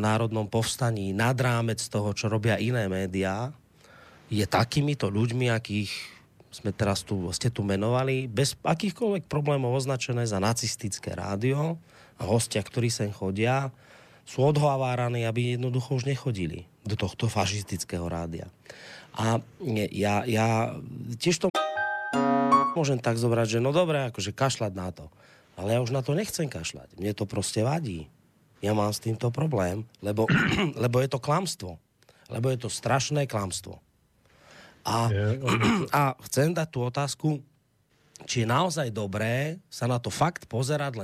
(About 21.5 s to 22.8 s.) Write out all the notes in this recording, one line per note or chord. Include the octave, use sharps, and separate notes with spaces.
G4 D#5
G#5 G6
C#3 B3 F5
C#6